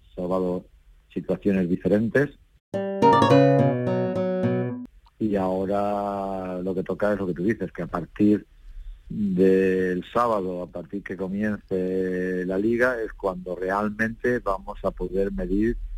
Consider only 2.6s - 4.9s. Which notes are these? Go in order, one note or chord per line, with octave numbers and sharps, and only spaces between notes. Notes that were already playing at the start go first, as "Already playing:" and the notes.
G3
C#3 A#4
D5
C#5
C#3 B4
B2
F#3
F#3
B2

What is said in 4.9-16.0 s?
y ahora lo que toca es lo que tú dices, que a partir del sábado, a partir que comience la liga, es cuando realmente vamos a poder medir